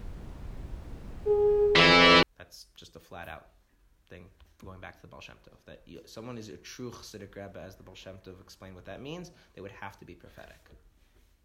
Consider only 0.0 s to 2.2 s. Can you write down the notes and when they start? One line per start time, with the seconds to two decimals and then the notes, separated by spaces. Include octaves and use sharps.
1.26 G#4
1.75 F2 E3 E4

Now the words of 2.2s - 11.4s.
That's just a flat out thing. Going back to the Baal that you, someone is a true Chassidic Rebbe, as the Baal explained what that means, they would have to be prophetic.